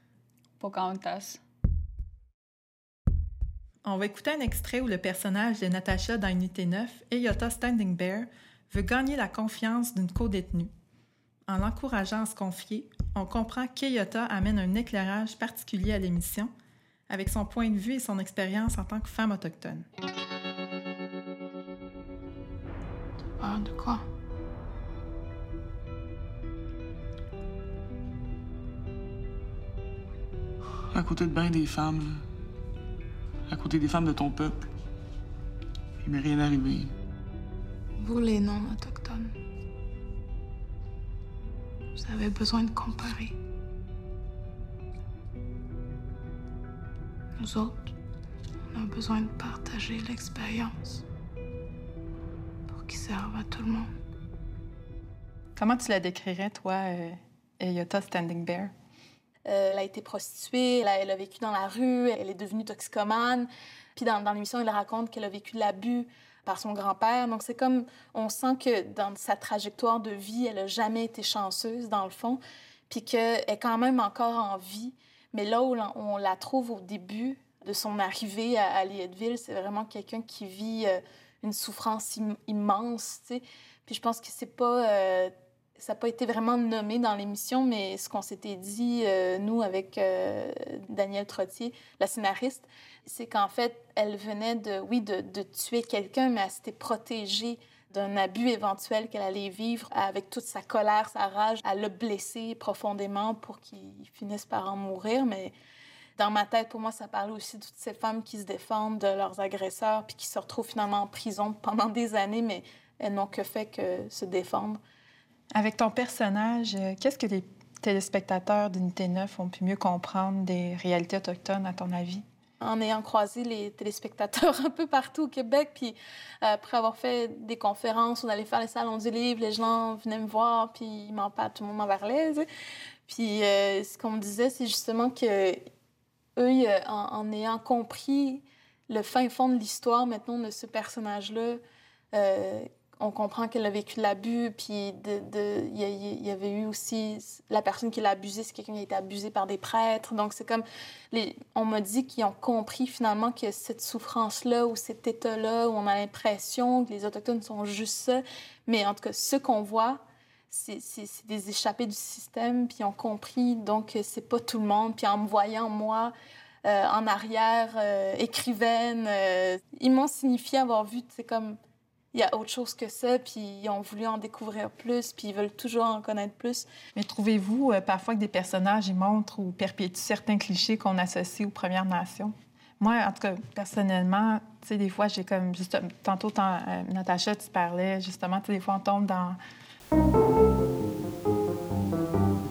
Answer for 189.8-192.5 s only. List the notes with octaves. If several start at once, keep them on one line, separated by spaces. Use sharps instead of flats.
C2 D#4
C3 F3 A4
A4
C2 A4
C3 F3
G#2
F3
G#2 G#4
F3
G2
E3
G2 G4